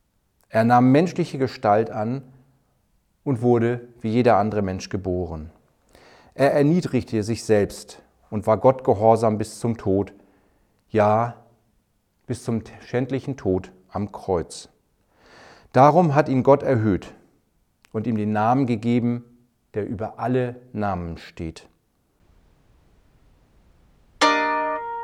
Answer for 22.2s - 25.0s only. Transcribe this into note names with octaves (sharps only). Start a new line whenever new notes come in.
D4 A#4 D5 D#5